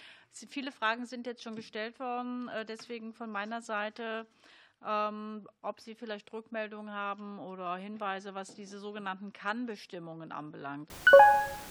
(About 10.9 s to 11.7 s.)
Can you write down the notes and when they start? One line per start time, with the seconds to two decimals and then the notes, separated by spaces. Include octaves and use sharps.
11.07 F#6
11.13 C#5
11.19 G#5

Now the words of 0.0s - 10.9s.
Viele Fragen sind jetzt schon gestellt worden. Äh, deswegen von meiner Seite ähm, ob Sie vielleicht Rückmeldungen haben oder Hinweise, was diese sogenannten Kann-Bestimmungen anbelangt.